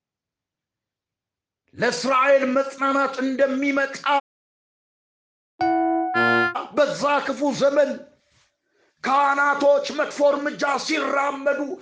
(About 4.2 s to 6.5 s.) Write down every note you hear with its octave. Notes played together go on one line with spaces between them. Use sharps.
E4 F#5
A#2 F4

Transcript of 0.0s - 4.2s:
ለእስራኤል መጽናናት እንደሚመጣ